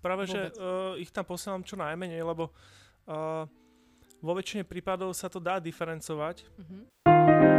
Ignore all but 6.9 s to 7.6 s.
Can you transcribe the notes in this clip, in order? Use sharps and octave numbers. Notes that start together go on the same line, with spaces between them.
D#3 F4 F5
D#4 D#5
G3 C4 D#4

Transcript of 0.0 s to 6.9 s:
Práve, vôbec. že uh, ich tam posielam čo najmenej, lebo uh, vo väčšine prípadov sa to dá diferencovať, uh-huh.